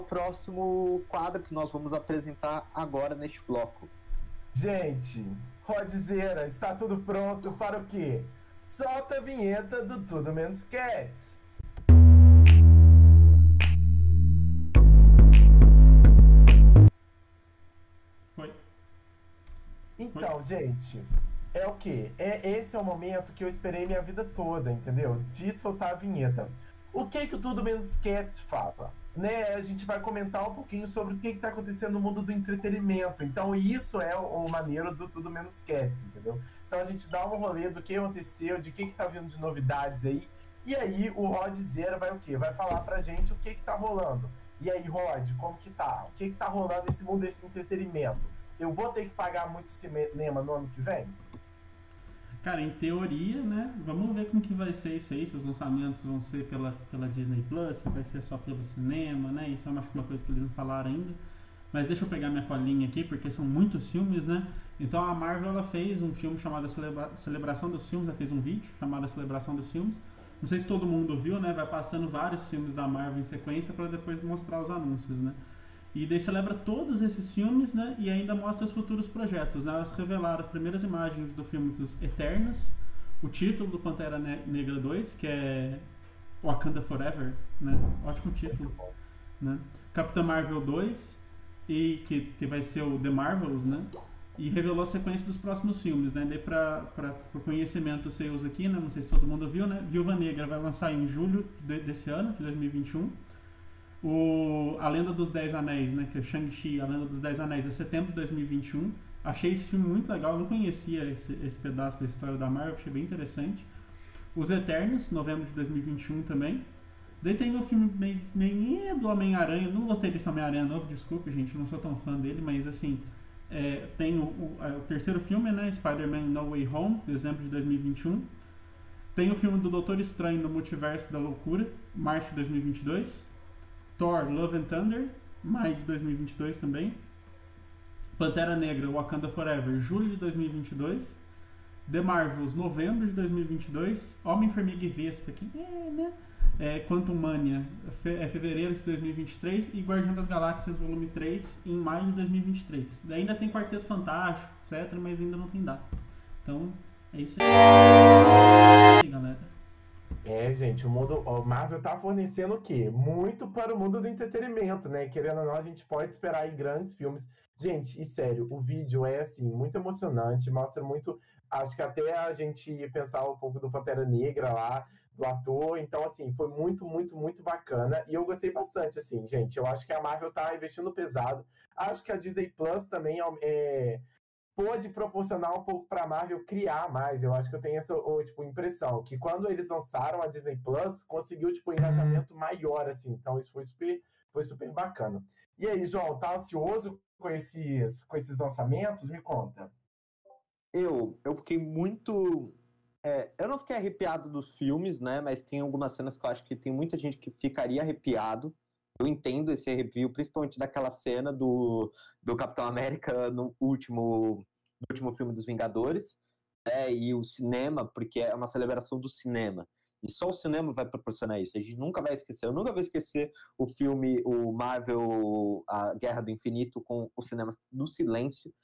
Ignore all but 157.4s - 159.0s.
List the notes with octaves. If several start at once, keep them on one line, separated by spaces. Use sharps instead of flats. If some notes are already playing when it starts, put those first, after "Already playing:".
Already playing: A#3 D4 G4 D5
G2
G#2 F4 G#4 C5 D#5